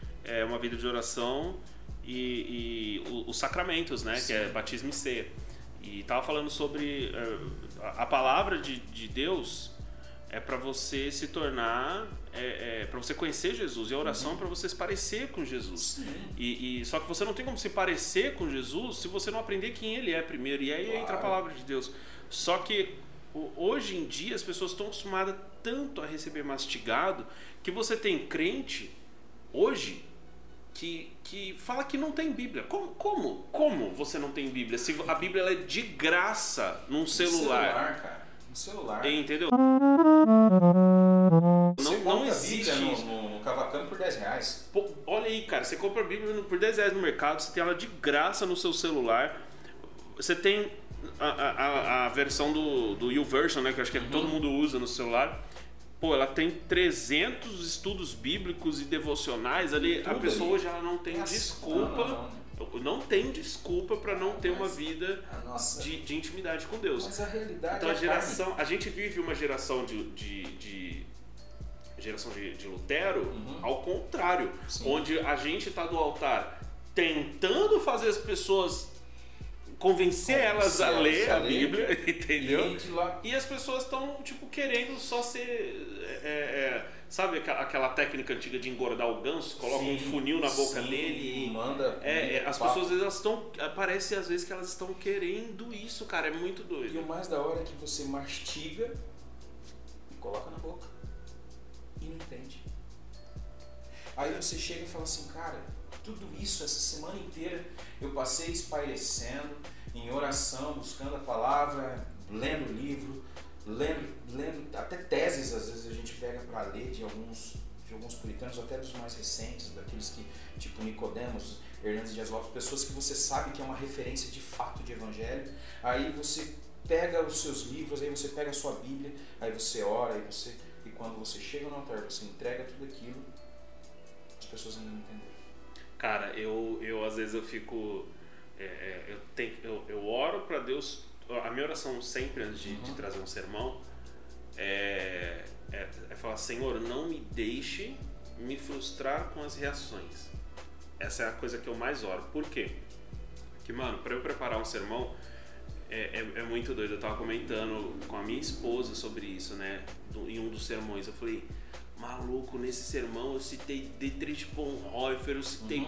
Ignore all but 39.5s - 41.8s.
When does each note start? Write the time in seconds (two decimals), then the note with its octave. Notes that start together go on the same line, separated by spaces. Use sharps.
39.51 B3
39.57 C4
39.79 C#4
39.97 E4
40.03 D#4
40.26 A3
40.49 F#3
40.60 F3
40.73 F#3
41.30 E3
41.41 F3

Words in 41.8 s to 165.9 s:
Você Não- não existe no, no, no Cavacano por 10 reais. Pô, olha aí, cara, você compra a Bíblia por 10 reais no mercado, você tem ela de graça no seu celular. Você tem a, a- a- versão do, do YouVersion, né? Que eu acho que Uhum. todo mundo usa no celular. Pô, ela tem 300 estudos bíblicos e devocionais ali. A pessoa ali. hoje ela não tem Nossa, desculpa. não, não, Não tem desculpa para não ter uma Mas- vida Ah, Nossa. de, de intimidade com Deus. Mas a realidade Então é a geração, a gente vive uma geração de, de, de- geração de, de Lutero Uhum. ao contrário, Sim. onde a gente está do altar tentando fazer as pessoas convencer elas a ler a a ler. Bíblia, carne. entendeu? E. E as pessoas estão tipo querendo só ser, é, é, sabe aquela, técnica antiga de engordar o ganso, coloca um Sim, funil na boca sim, dele e manda. é, é, as papo. pessoas elas estão. Parece às vezes que elas estão querendo isso, cara. É muito E o doido. mais da hora é que você mastiga e coloca na boca. E não entende. Aí você chega e fala assim, cara, tudo isso, essa semana inteira, eu passei espairecendo, em oração, buscando a palavra, lendo livro, lendo, lendo até teses, às vezes a gente pega para ler de alguns de alguns puritanos, até dos mais recentes, daqueles que, tipo Nicodemos, Hernandes Dias Lopes, pessoas que você sabe que é uma referência de fato de evangelho, aí você pega os seus livros, aí você pega a sua Bíblia, aí você ora, aí você e quando você chega no altar, você entrega tudo aquilo, as pessoas ainda não entenderam. Cara, eu, eu às vezes eu fico. é, é, eu, tenho, eu, eu oro para Deus. A minha oração sempre antes de, de Uhum. trazer um sermão é, é, é falar: Senhor, não me deixe me frustrar com as reações. Essa é a coisa que eu mais oro. Por quê? Que, mano, para eu preparar um sermão, é, é, é muito doido. Eu tava comentando com a minha esposa sobre isso, né? Do- em um dos sermões. Eu falei, maluco, nesse sermão eu citei Dietrich Bonhoeffer, eu citei Uhum.